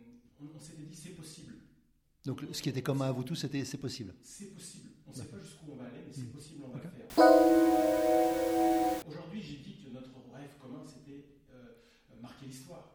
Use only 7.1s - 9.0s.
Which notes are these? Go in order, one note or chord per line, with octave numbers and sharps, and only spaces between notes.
D#4 E4 B4 C5 D#5 F#5